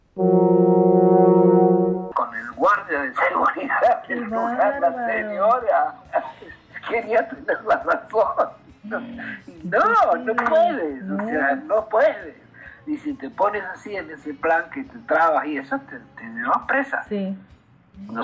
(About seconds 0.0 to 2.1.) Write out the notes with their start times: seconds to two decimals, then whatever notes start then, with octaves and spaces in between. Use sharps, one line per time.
0.19 F3 F#3 A#4